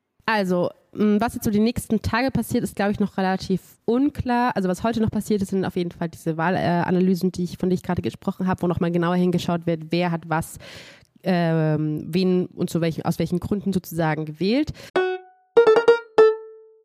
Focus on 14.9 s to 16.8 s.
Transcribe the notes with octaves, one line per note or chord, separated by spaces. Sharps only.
F#4
A#4
A4
A#4
A#4
A4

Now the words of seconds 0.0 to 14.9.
Also, was jetzt so die nächsten Tage passiert, ist, glaube ich, noch relativ unklar. Also, was heute noch passiert ist, sind auf jeden Fall diese Wahlanalysen, die ich, von denen ich gerade gesprochen habe, wo nochmal genauer hingeschaut wird, wer hat was ähm, wen und zu welchen, aus welchen Gründen sozusagen gewählt.